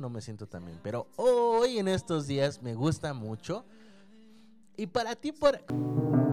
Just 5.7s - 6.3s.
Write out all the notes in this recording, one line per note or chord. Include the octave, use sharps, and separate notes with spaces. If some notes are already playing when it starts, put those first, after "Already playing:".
Already playing: B2 D3
D#3
D3
C3 D#3